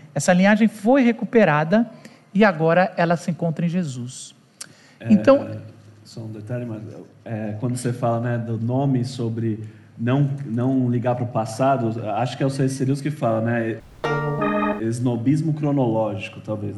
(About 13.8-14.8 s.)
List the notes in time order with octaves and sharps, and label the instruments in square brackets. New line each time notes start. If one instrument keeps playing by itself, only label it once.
[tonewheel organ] D3 [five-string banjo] A#3 A#4
[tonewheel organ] G#3 D4 G#4 D#5